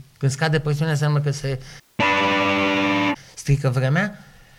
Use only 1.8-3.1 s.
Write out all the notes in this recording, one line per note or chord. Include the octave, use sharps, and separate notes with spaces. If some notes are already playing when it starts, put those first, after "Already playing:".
D4 B4